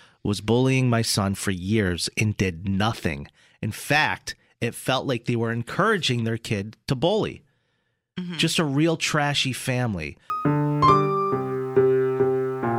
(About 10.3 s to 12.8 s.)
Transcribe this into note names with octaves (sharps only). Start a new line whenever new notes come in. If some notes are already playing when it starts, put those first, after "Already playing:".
Already playing: D#6
D3
C6
G3 D6
C3
C3
C3
A#2